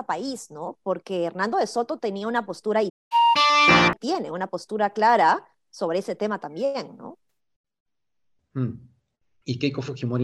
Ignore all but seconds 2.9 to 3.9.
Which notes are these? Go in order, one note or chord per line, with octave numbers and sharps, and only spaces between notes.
A#5
D4 D6
A#1 D#2 F3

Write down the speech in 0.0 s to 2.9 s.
País, ¿no? Porque Hernando de Soto tenía una postura y